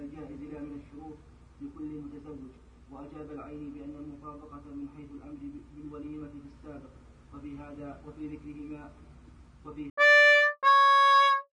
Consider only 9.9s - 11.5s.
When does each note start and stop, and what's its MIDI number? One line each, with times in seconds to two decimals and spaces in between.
9.99 10.46 74
10.64 11.35 73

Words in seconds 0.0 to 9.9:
الجائز لا من الشروط لكل متزوج. وأجاب العين بأن المطابقة من حيث الأمر بالوليمة في السابق. وفي هذا وفي ذكرهما وفي